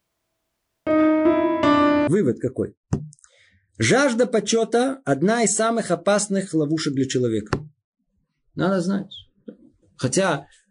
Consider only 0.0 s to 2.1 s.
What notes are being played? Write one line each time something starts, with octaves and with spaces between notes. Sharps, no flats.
D#4
E4
D4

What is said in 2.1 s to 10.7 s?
Вывод какой? Жажда почета– одна из самых опасных ловушек для человека. Надо знать. Хотя